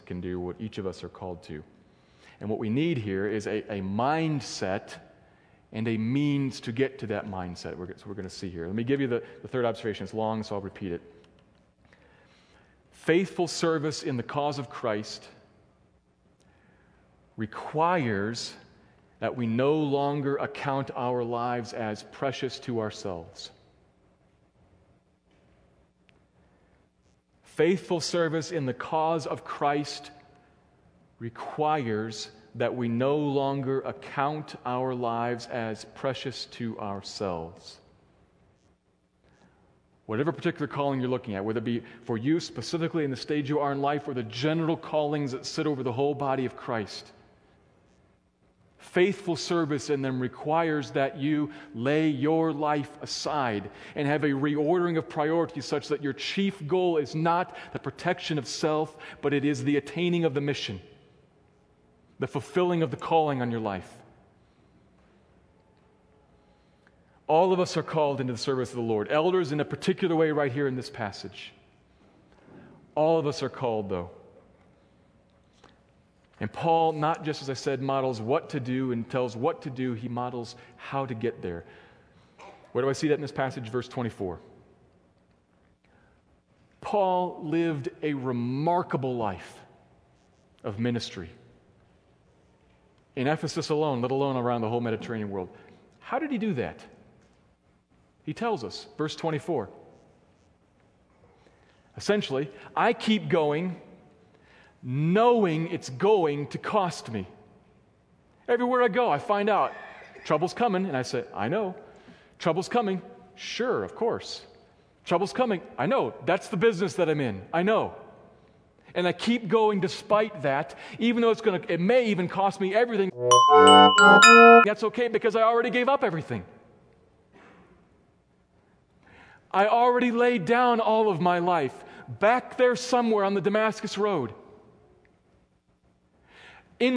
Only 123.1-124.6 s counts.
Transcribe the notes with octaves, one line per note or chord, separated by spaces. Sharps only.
B2
C6
G2 A4 F#5
F#7
F2 G3 G#4 F6
A#3 E6 A6 D#7